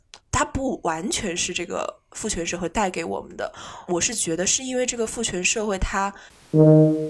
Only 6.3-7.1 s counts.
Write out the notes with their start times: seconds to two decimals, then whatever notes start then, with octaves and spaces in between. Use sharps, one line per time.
6.54 D#3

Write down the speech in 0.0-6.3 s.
它不完全是这个父权社会带给我们的，我是觉得是因为这个父权社会它